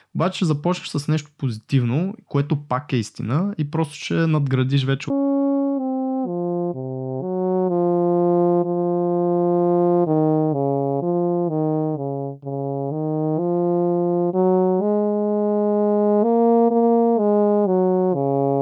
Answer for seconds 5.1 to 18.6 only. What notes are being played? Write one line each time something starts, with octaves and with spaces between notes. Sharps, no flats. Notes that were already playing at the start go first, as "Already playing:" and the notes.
Already playing: C#4
C4
F3
C3
F#3
F3
F3
D#3
C#3
F3
D#3
C#3
C#3
D#3
F3
F#3
G#3
A#3
A#3
G#3
F#3
C#3